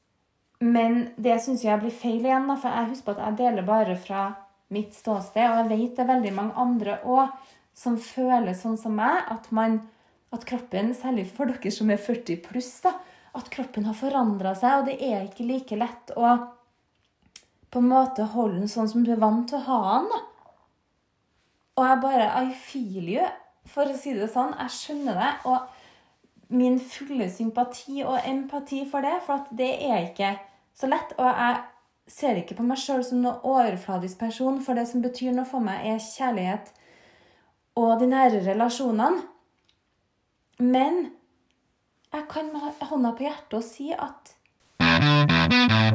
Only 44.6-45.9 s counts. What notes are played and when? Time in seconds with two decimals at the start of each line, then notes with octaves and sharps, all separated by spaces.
44.81 E2
45.01 D3
45.29 E2
45.51 B3
45.69 A2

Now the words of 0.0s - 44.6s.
Men det syns jeg blir feil igjen, da, for jeg husker at jeg deler bare fra mitt ståsted. Og jeg vet det er veldig mange andre òg som føler sånn som meg, at, man, at kroppen, særlig for dere som er 40 pluss, da, at kroppen har forandra seg, og det er ikke like lett å på en måte holde den sånn som du er vant til å ha den. Og jeg bare I feel you, for å si det sånn. Jeg skjønner det. Og min fulle sympati og empati for det, for at det er ikke så lett. Og jeg ser ikke på meg sjøl som noen overfladisk person, for det som betyr noe for meg, er kjærlighet og de nære relasjonene. Men jeg kan med hånda på hjertet og si at